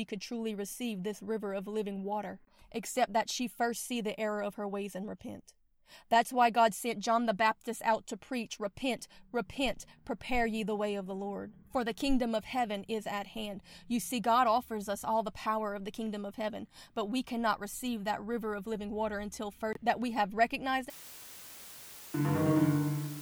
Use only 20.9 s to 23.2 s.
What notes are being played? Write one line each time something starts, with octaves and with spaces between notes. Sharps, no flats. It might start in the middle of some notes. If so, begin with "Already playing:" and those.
D3
G2
D#3
D#3
D3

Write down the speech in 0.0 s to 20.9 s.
could truly receive this river of living water except that she first see the error of her ways and repent. That's why God sent John the Baptist out to preach, Repent, repent, prepare ye the way of the Lord. For the kingdom of heaven is at hand. You see, God offers us all the power of the kingdom of heaven, but we cannot receive that river of living water until first that we have recognized